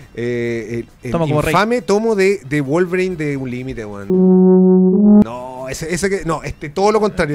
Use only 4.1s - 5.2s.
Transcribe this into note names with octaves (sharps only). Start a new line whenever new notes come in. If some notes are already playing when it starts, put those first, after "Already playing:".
Already playing: F#3
G#3